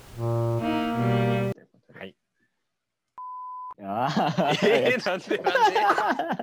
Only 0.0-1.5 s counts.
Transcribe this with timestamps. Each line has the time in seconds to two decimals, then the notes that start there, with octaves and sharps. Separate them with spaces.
0.12 A#2
0.60 A#3 D#4 E4
0.96 B2 G3